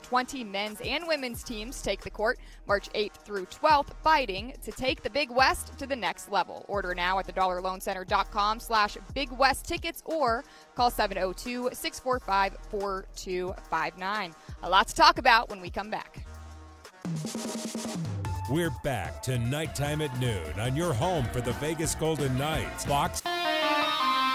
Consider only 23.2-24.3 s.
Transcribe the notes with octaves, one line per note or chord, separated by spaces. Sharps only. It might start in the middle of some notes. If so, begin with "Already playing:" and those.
F4
D#4
D4
D#4
C4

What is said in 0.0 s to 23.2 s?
20 men's and women's teams take the court March 8th through 12th, fighting to take the Big West to the next level. Order now at thedollarloancenter.com slash Big West tickets or call 702 645 4259. A lot to talk about when we come back. We're back to nighttime at noon on your home for the Vegas Golden Knights, Fox